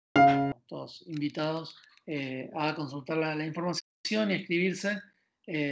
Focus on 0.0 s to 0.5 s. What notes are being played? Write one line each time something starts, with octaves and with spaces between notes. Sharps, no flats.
C#3 F5